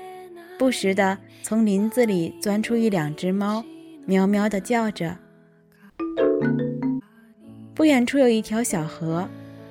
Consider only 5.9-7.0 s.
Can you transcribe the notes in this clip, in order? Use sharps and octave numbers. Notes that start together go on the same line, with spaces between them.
E4
D4 F#4 A4 A#4 C5 E5
D3 A#3 C4 F#6
B4
C4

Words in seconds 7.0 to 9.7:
不远处有一条小河，